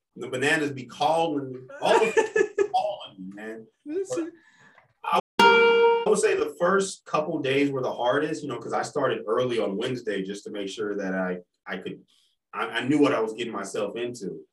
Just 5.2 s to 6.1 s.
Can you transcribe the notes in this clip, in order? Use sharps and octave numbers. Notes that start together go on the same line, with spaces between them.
A#4